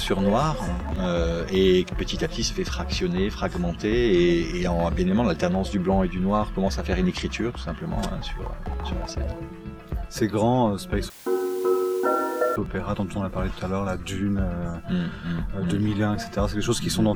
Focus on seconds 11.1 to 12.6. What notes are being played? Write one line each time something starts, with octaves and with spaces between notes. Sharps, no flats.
C#4 F#4 A#4
C#4 F#4 A#4
C#4 E4 B4 D#5
B4 D#5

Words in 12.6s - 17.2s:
opéra dont on a parlé tout à l'heure, la Dune, euh, Mm, euh, 2001, etc. C'est des choses qui sont dans